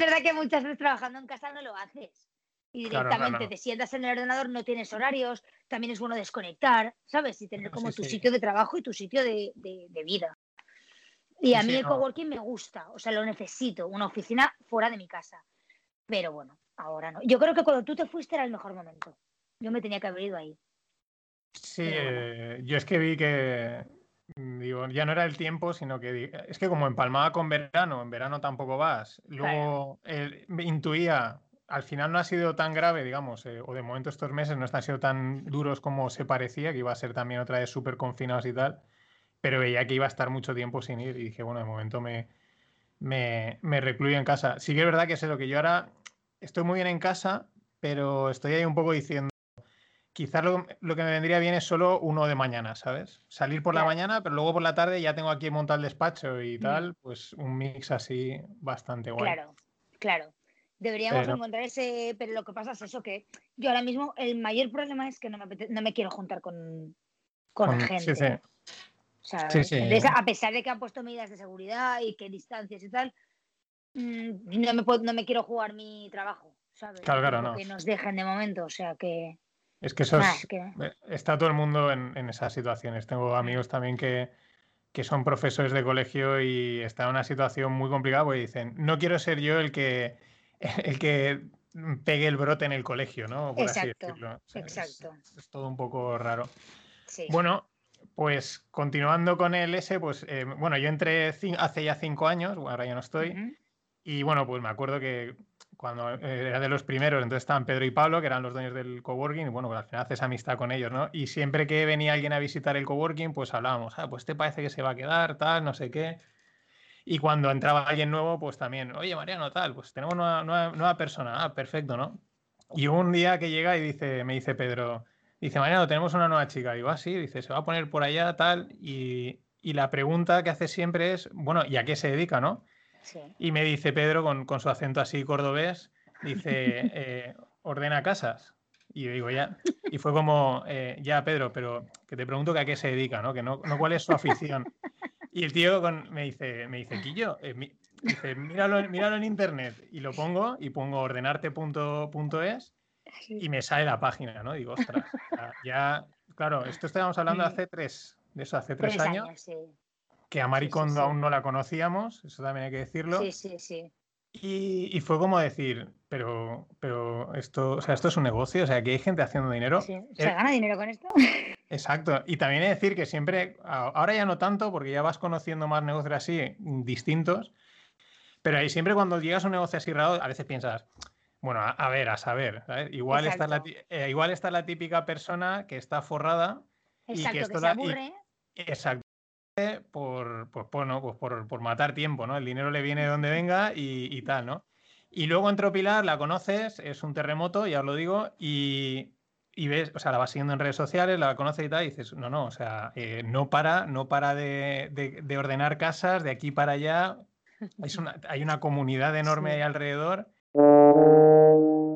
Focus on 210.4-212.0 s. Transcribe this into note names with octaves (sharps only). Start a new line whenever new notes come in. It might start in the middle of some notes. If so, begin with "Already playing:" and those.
D3
D#3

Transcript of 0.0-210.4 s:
verdad que muchas veces trabajando en casa no lo haces. Y Claro, directamente te sientas en el ordenador, no tienes horarios, también es bueno desconectar, ¿sabes? Y tener como Sí, tu sitio de trabajo y tu sitio de, de- de vida. Y a mí sí, el no. coworking me gusta, o sea, lo necesito, una oficina fuera de mi casa. Pero bueno, ahora no. Yo creo que cuando tú te fuiste era el mejor momento. Yo me tenía que haber ido ahí. Sí, bueno. eh, yo es que vi que, mm, digo, ya no era el tiempo, sino que es que como empalmaba con verano, en verano tampoco vas. Luego eh, me intuía, al final no ha sido tan grave, digamos, eh, o de momento estos meses no han sido tan duros como se parecía, que iba a ser también otra vez súper confinados y tal, pero veía que iba a estar mucho tiempo sin ir y dije, bueno, de momento me, me, me recluyo en casa. Sí que es verdad que es lo que yo ahora estoy muy bien en casa, pero estoy ahí un poco diciendo. Quizás lo, lo que me vendría bien es solo uno de mañana, ¿sabes? Salir por la mañana, pero luego por la tarde ya tengo aquí montado el despacho y Mm. tal, pues un mix así bastante guay. Claro, claro. Deberíamos Pero- encontrar ese, pero lo que pasa es eso, que yo ahora mismo el mayor problema es que no me, apete- no me quiero juntar con, con Con- gente. sí, sí. O sea, Sí, sí. entonces, a pesar de que han puesto medidas de seguridad y que distancias y tal, mm, no, me puedo- no me quiero jugar mi trabajo, ¿sabes? Claro, claro, no. Que nos dejen de momento, o sea que... Es que eso es, está todo el mundo en, esas situaciones. Tengo amigos también que, que, son profesores de colegio y están en una situación muy complicada porque dicen, no quiero ser yo el que, el que pegue el brote en el colegio, ¿no? exacto, exacto. Es, todo un poco raro. Bueno, pues continuando con el S, pues eh, bueno, yo entré hace ya cinco años, ahora ya no estoy, y bueno, pues me acuerdo que cuando eh, era de los primeros, entonces estaban Pedro y Pablo, que eran los dueños del coworking, y bueno, pues al final haces amistad con ellos, ¿no? Y siempre que venía alguien a visitar el coworking, pues hablábamos, ah, pues te parece que se va a quedar, tal, no sé qué. Y cuando entraba alguien nuevo, pues también, oye, Mariano, tal, pues tenemos una nueva, persona, ah, perfecto, ¿no? Y un día que llega y dice, me dice Pedro, dice, Mariano, tenemos una nueva chica. Digo, ah, sí, dice, se va a poner por allá, tal, y, y la pregunta que hace siempre es, bueno, ¿y a qué se dedica, no? Y me dice Pedro con, su acento así cordobés, dice, eh, ordena casas. Y yo digo, ya. Y fue como, eh, ya, Pedro, pero que te pregunto que a qué se dedica, ¿no? Que no, no cuál es su afición. Y el tío me dice, me dice, Quillo, eh, dice, míralo, en internet. Y lo pongo y pongo ordenarte.es y me sale la página, ¿no? Digo, ostras, ya, claro, esto estábamos hablando hace tres, de eso, hace tres, años. Que a Maricondo aún no la conocíamos, eso también hay que decirlo. Sí, sí, sí. Y, fue como decir, pero, pero esto, o sea, esto es un negocio, o sea, que hay gente haciendo dinero. Sí. ¿Se gana dinero con esto? Exacto. Y también hay que decir que siempre, ahora ya no tanto, porque ya vas conociendo más negocios así distintos, pero ahí siempre cuando llegas a un negocio así raro, a veces piensas, bueno, a, ver, a saber, Igual está, la, eh, igual está la típica persona que está forrada y que, esto se aburre. exacto por, por, bueno, pues por, por, matar tiempo, ¿no? El dinero le viene de donde venga y, tal, ¿no? Y luego entró Pilar, la conoces, es un terremoto, ya os lo digo, y, y, ves, o sea, la vas siguiendo en redes sociales, la conoces y tal, y dices, no, no, o sea, eh, no para, no para de, de, ordenar casas de aquí para allá. Es una, hay una comunidad enorme ahí alrededor